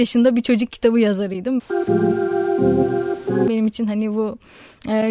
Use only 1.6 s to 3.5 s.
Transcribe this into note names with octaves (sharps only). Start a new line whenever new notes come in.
F4 G4
A2 F3 G#3 F4 G4
E2 B2 G3 C4
B2 G3 C4 F#4 G#4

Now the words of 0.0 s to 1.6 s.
yaşında bir çocuk kitabı yazarıydım.